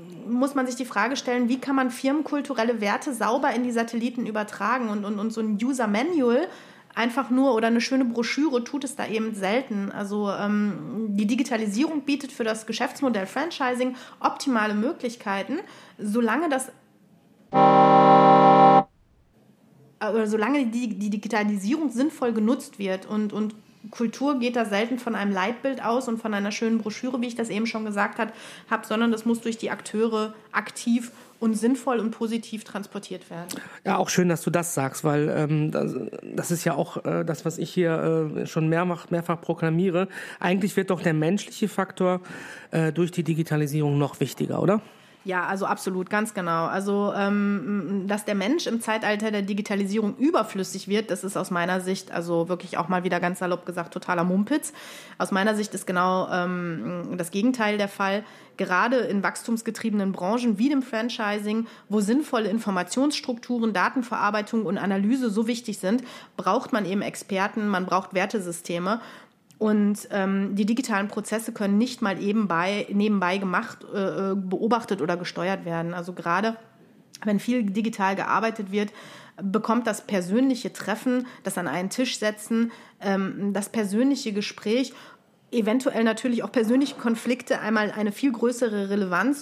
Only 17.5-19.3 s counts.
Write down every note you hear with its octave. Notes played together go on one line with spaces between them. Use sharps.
D#3 G3 C4